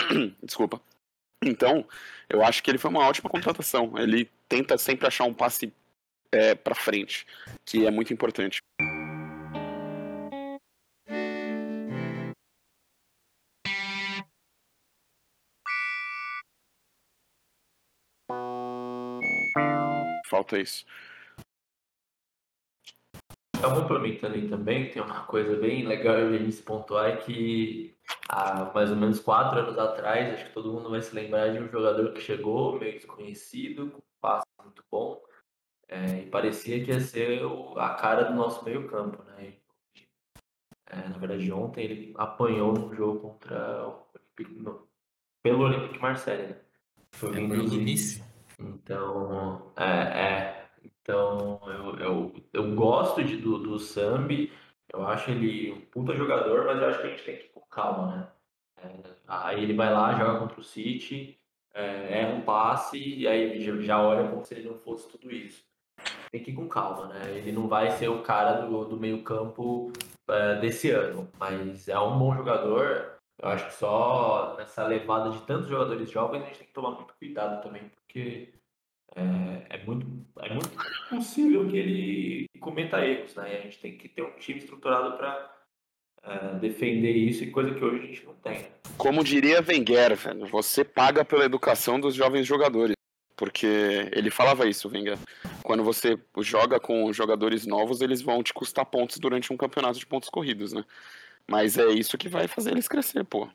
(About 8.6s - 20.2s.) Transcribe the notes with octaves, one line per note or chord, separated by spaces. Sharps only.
D#2 C#7 D7
G#3 D4
C#4
A3 D4 F#4
A3
C3 E3 E4
G3
D6 F#6 B6 C#7 D7
B2 B3
D1 C#7
E2 D3 F5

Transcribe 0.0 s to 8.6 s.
Desculpa. Então, eu acho que ele foi uma ótima contratação. Ele tenta sempre achar um passe é, para frente, que é muito importante.